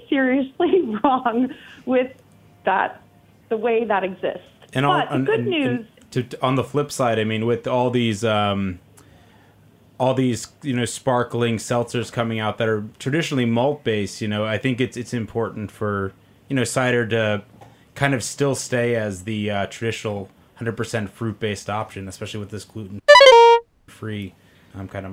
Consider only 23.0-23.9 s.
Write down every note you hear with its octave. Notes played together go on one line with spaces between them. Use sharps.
D5
B5
C#5
C5
A#4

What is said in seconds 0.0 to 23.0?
seriously wrong with that, the way that exists. And all, but the good and- news. and to- on the flip side, I mean, with all these, um, all these, you know, sparkling seltzers coming out that are traditionally malt based, you know, I think it's it's important for you know cider to kind of still stay as the uh, traditional 100% fruit based option, especially with this gluten